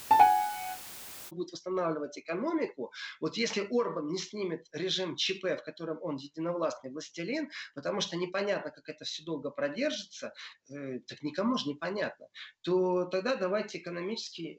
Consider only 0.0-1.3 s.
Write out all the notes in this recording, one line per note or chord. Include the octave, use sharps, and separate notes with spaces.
A5
F#5 G#5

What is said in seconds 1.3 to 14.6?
будет восстанавливать экономику, вот если Орбан не снимет режим ЧП, в котором он единовластный властелин, потому что непонятно, как это все долго продержится, э, так никому же непонятно, то тогда давайте экономику экономически